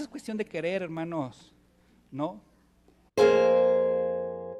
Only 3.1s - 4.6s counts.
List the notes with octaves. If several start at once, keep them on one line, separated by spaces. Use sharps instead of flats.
F2 A#3 F4 G#4 C5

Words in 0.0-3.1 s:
es cuestión de querer, hermanos, ¿no?